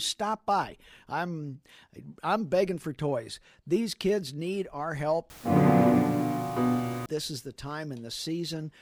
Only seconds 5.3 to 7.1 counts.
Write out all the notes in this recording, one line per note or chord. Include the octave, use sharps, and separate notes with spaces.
F#2 A#2 D3 F3 B3 D4
B2
A#2
B2
B2